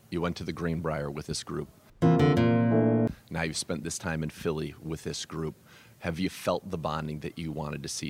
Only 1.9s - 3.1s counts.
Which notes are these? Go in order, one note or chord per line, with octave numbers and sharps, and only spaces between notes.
C3 E3 F3 A#3 F4
D3
A#2
E3 A3 D4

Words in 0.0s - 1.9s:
You went to the Greenbrier with this group.